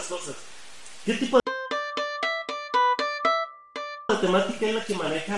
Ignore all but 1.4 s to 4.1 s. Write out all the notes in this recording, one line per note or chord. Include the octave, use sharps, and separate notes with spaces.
C5
D5
D5
E5
D5
B4
D5
E5
D5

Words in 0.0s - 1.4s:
cosas. ¿Qué tipo